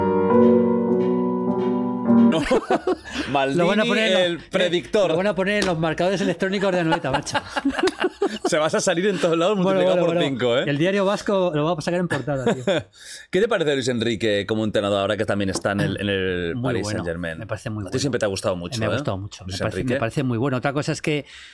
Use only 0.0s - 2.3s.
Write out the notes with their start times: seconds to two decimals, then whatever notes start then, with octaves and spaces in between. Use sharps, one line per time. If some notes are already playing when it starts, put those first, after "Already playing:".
Already playing: G2 F#3 A#4
0.30 A#2 F#3 B4
0.88 B2 F#3
1.47 B2 G3
2.05 A#2 G3